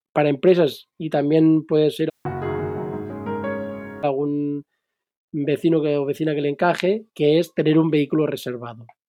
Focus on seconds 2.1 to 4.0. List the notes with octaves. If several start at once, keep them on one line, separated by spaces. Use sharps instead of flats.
F#1 F#4
F#2 D#3 F#3 G#4
F#1
F#2 D#3 F#3
G#2
G#3 C#4
G#2 A#4
G#3 C#4 C#5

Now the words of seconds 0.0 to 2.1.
para empresas y también puede ser